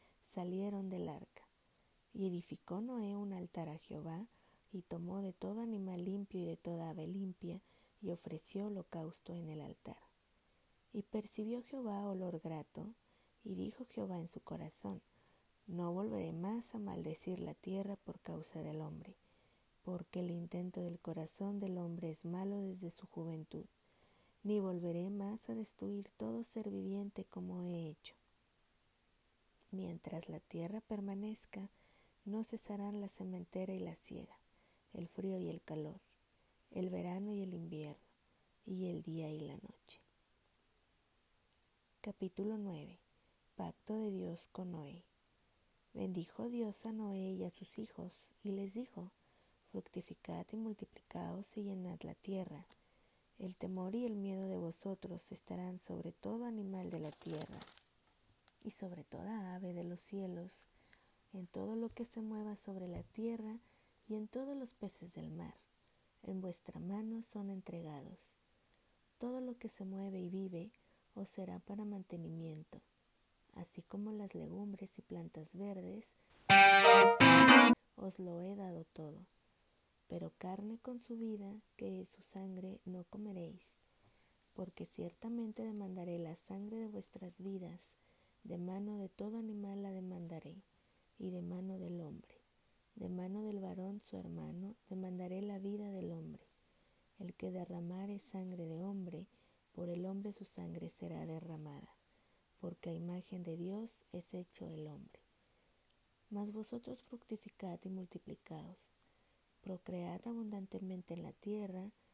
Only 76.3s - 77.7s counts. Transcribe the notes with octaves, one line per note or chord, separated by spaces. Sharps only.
G3 G5
A#4 D#5 F5
A#2 E3 C4 E4
A#3 B3 C#4 D#4 B4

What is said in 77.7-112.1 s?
os lo he dado todo. Pero carne con su vida, que es su sangre, no comeréis porque ciertamente demandaré la sangre de vuestras vidas, de mano de todo animal la demandaré, y de mano del hombre, de mano del varón su hermano, demandaré la vida del hombre. El que derramare sangre de hombre, por el hombre su sangre será derramada, porque a imagen de Dios es hecho el hombre. Mas vosotros fructificad y multiplicaos, procread abundantemente en la tierra